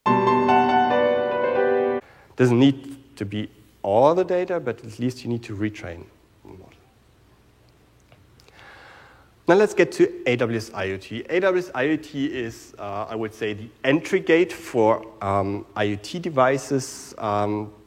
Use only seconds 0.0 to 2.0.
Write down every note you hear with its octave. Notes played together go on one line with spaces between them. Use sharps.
B2 G3 A5 C6
A5 C6
F#5 A5
F#5 A5
B4 D5
B4
C5
G4 B4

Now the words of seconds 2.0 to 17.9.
Doesn't need to be all the data, but at least you need to retrain the model. Now let's get to AWS IoT. AWS IoT is, uh, I would say, the entry gate for um, IoT devices um,